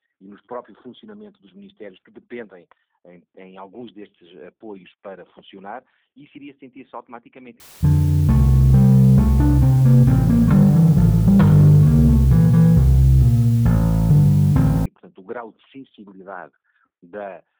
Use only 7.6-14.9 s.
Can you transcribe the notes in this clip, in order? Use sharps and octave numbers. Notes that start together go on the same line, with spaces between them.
F2 D3
C2 A3
C3 G3
C2 A3
D4
C3 C4
A#3
A1 C4
A#3
A3
G2 D3 G3
E3
A1 F3
G3
G2 D3
A#3
A3
A3
C2 A#3
A3
A#2 E3
E3
C2
A#2
A1
G2 D3
A1 C4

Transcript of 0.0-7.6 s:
e no próprio funcionamento dos ministérios que dependem em, em, alguns destes apoios para funcionar, isso iria sentir-se automaticamente.